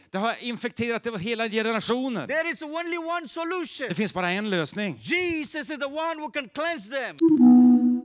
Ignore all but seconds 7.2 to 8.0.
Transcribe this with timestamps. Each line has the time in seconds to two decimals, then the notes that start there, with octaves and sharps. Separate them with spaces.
7.21 E4
7.30 D#4
7.38 B3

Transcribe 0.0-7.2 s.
Det har infekterat hela generationer. There is only one solution. Det finns bara en lösning. Jesus is the one who can cleanse them.